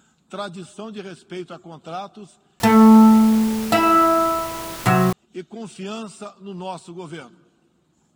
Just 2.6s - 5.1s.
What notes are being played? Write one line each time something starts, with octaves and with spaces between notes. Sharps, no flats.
A3
E4 E5
C3 F#3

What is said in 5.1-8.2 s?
e confiança no nosso governo.